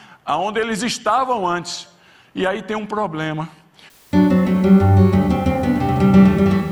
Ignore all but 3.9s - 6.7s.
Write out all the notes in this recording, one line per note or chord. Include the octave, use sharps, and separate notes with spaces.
F#3 D4
F#3 C4
F#3 A3
F#3 G3
G2
F#3
D2 A3
D2 C4
D2 C4
D2 B3
A3
C3
A3
D2 G3
E3 G3
E3 A3
G3
E3
A3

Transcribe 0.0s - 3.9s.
a onde eles estavam antes. E aí tem um problema: